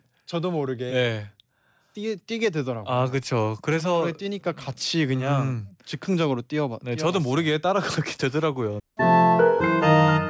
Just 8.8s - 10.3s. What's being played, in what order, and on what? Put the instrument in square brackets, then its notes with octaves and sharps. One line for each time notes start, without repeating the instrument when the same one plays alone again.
[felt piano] C3 F3 [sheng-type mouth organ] A3 [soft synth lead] A5
[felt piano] G#4 B4 F#6 [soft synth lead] A#4
[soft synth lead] F#2 [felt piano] E3 C7 [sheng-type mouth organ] C5
[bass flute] D#3 [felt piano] A#4 F5 [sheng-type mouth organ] D#5 A5 A#5
[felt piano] F6